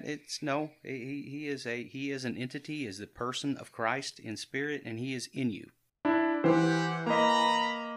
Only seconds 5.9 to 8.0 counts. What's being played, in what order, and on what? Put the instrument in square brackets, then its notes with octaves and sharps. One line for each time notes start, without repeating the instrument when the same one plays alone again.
[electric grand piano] D4 E4
[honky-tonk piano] E3 [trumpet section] G4 F#5 [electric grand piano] C5
[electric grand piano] A#3 D#5 [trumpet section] A#5 B5